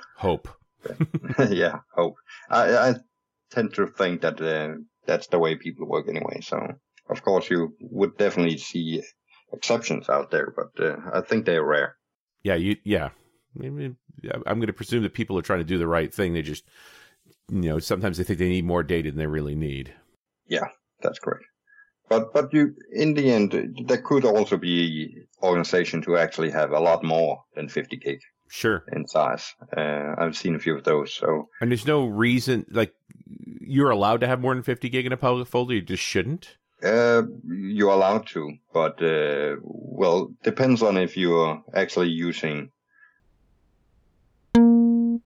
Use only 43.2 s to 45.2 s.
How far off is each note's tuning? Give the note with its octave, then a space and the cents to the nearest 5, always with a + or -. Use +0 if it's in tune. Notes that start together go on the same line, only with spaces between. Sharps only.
A#3 +5